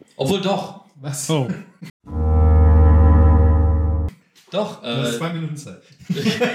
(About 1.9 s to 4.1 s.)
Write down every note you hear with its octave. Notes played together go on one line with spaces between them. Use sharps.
G1 D#2